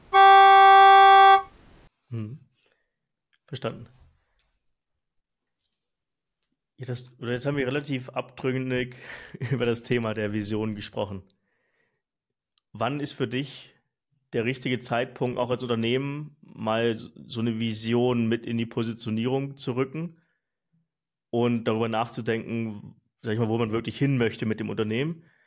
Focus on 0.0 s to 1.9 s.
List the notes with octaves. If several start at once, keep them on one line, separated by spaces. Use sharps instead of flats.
G4 C#6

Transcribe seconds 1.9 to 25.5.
Hm. Verstanden. Ja, das, jetzt haben wir relativ abdrückend über das Thema der Vision gesprochen. Wann ist für dich der richtige Zeitpunkt, auch als Unternehmen mal so eine Vision mit in die Positionierung zu rücken und darüber nachzudenken, sag ich mal, wo man wirklich hin möchte mit dem Unternehmen?